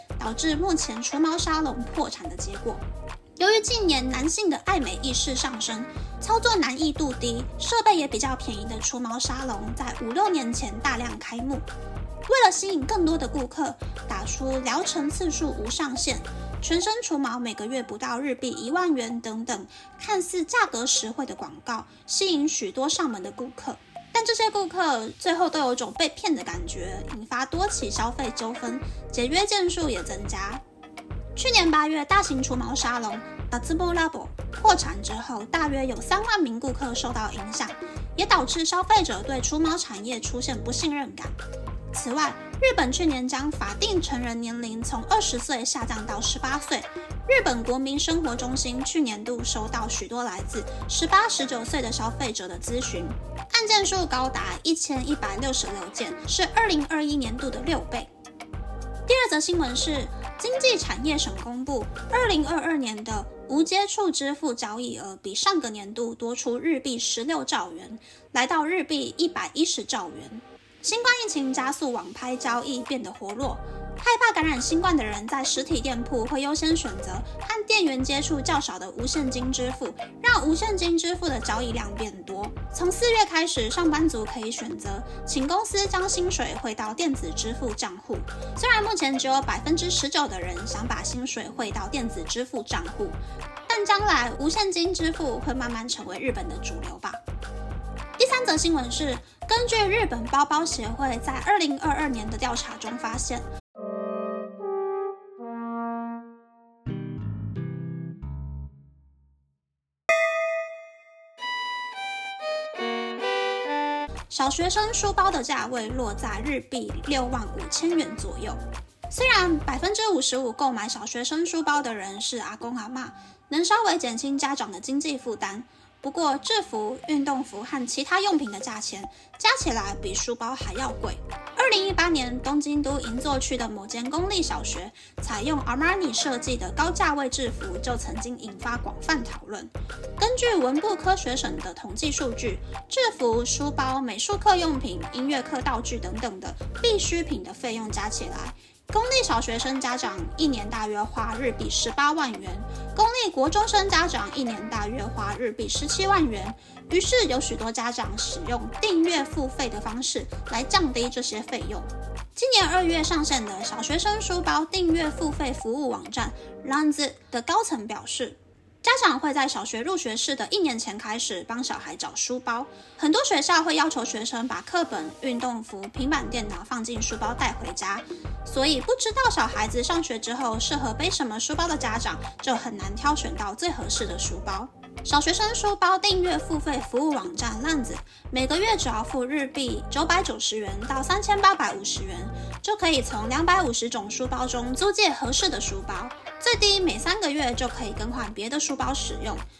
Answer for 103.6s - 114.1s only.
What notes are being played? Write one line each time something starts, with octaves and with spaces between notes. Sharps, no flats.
G3 A3 C5 D5 D#5
G4 G#4
A#3
B2 D#3 G3
A1 G#2
C3 E3 G3
C#2
E5 D#6 B6 C7 D#7
B5
G5
D#5
A#3 F#4
G4 B4
D4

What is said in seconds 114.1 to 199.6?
小学生书包的价位落在日币六万五千元左右。虽然百分之五十五购买小学生书包的人是阿公阿妈，能稍微减轻家长的经济负担。不过，制服、运动服和其他用品的价钱加起来比书包还要贵。二零一八年，东京都银座区的某间公立小学 采用 Armani 设计的高价位制服，就曾经引发广泛讨论。根据文部科学省的统计数据，制服、书包、美术课用品、音乐课道具等等的必需品的费用加起来。公立小学生家长一年大约花日币十八万元，公立国中生家长一年大约花日币十七万元。于是有许多家长使用订阅付费的方式来降低这些费用。今年二月上线的小学生书包订阅付费服务网站 Lanz 的高层表示。家长会在小学入学式的一年前开始帮小孩找书包，很多学校会要求学生把课本、运动服、平板电脑放进书包带回家，所以不知道小孩子上学之后适合背什么书包的家长就很难挑选到最合适的书包。小学生书包订阅付费服务网站浪子，每个月只要付日币九百九十元到三千八百五十元，就可以从两百五十种书包中租借合适的书包。最低每三个月就可以更换别的书包使用，